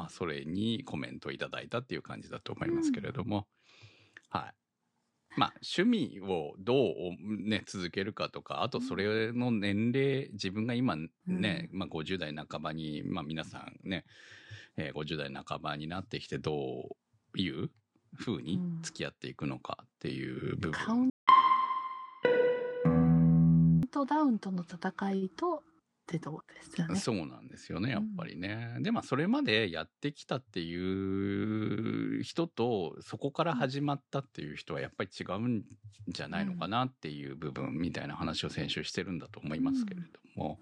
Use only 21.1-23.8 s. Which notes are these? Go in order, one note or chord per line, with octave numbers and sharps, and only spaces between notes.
C6
B4
E2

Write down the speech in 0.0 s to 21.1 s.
まあそれにコメントいただいたっていう感じだと思いますけれども、はい。まあ趣味をどうね、続けるかとか、あとそれの年齢、自分が今ね、まあ50代半ばに、まあ皆さんね、えー50代半ばになってきてど ういう風に付き合っていくのかっていう部カウ分。